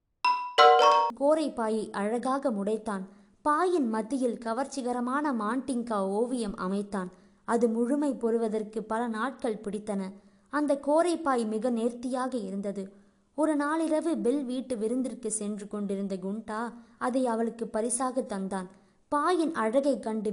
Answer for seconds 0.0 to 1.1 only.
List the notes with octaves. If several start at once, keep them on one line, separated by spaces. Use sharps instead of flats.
B5
A#4 D5 F#5 C6 E6 F6
B4 D5 A#5 C#6
A#5